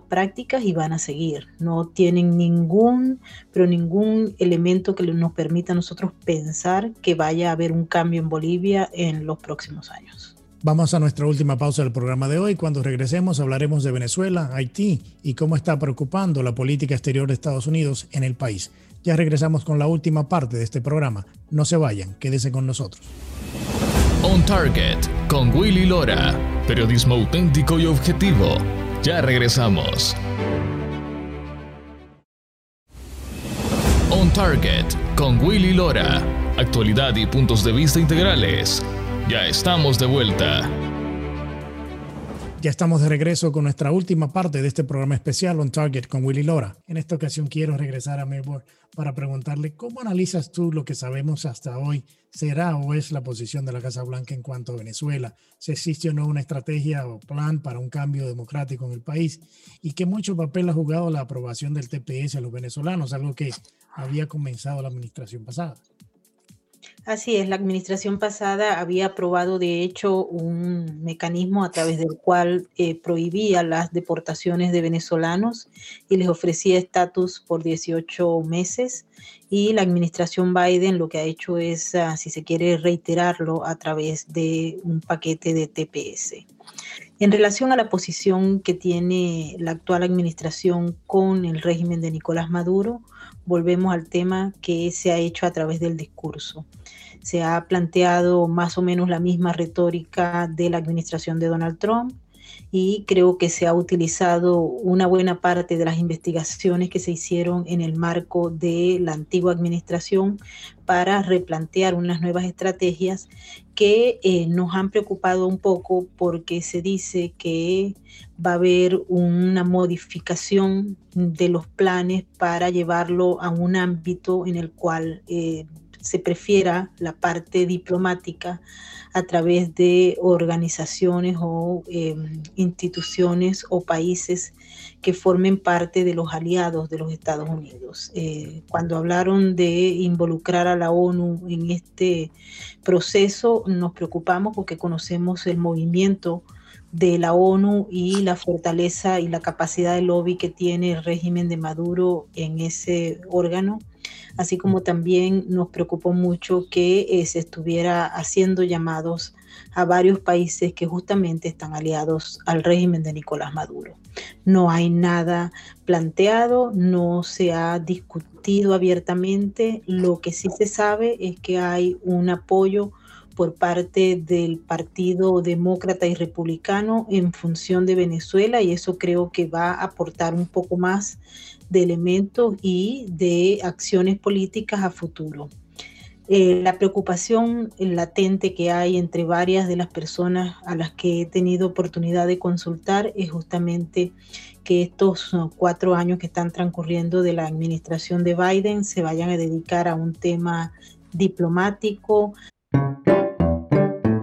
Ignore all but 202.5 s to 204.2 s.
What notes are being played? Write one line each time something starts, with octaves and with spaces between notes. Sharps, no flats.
C#3
E3 G3 C#4 F4
E2
D3 G3
A2